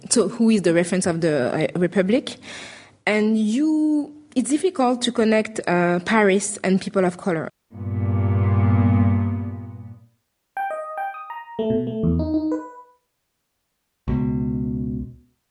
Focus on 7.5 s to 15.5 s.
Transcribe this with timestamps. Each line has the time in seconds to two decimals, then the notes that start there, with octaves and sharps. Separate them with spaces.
7.73 G2 A#2 B3
10.57 G5
10.70 D#5
10.97 G5
11.14 D#6
11.30 A#5
11.59 A3
11.70 B2
11.87 A3
12.03 E2
12.19 D#4
12.34 D#4
12.52 B4
14.08 C#2 B2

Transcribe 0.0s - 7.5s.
so who is the reference of the uh, Republic. And you it's difficult to connect uh, Paris and people of color.